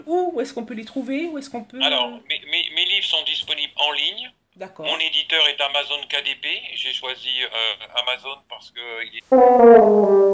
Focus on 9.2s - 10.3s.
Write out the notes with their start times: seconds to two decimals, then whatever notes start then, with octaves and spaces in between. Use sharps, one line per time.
9.32 C4
9.37 B3
9.59 A#3
9.73 A3
9.81 G#3
10.03 G3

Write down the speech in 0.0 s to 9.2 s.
où? Où est-ce qu'on peut les trouver? Où est-ce qu'on peut... Alors, mes, mes, mes, livres sont disponibles en ligne. D'accord. Mon éditeur est Amazon KDP. J'ai choisi euh, Amazon parce qu'il